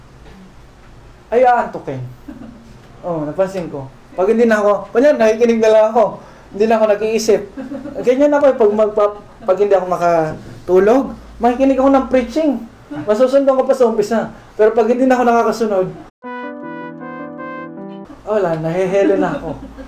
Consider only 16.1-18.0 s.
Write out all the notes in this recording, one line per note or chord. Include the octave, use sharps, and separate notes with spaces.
B3 B4
D4
E3 B4
E3
B3 C5
D4
E3 C5
E3
G3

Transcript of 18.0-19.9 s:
wala, nahihelo na ako.